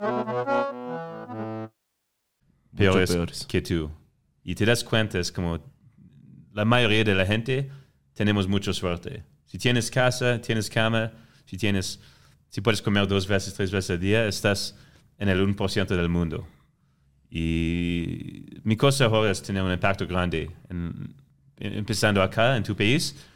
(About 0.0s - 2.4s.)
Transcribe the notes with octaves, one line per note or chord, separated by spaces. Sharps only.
G#3
B2 A3
A3
B2 A3
B3
B2 C#4
B2
E3
A2
A2 B3
G#3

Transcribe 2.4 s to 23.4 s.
peores, peores. que tú. Y te das cuenta, es como la mayoría de la gente tenemos mucha suerte. Si tienes casa, tienes cama, si tienes, si puedes comer dos veces, tres veces al día, estás en el 1% del mundo. Y mi cosa ahora es tener un impacto grande, en- en- empezando acá, en tu país,